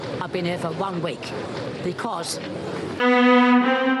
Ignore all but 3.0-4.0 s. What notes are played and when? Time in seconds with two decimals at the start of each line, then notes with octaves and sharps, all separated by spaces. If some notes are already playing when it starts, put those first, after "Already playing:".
Already playing: B3
3.63 C4